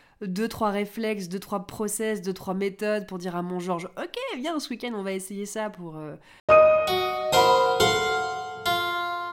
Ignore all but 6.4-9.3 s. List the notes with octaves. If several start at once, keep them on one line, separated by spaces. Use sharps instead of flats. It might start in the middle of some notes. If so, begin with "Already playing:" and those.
D#5 D#6 D#7
F#4
A#4 C5 F#5 B5 D#6
A4 F5 F#5 C6
F4